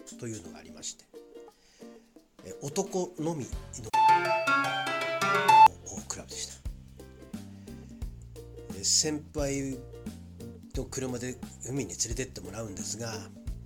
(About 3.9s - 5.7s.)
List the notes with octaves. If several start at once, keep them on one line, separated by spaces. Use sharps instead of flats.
A5
F3
E5
C#4
G5
E4
E4
G3
F#3
A5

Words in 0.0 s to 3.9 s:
というのがありまして男のみの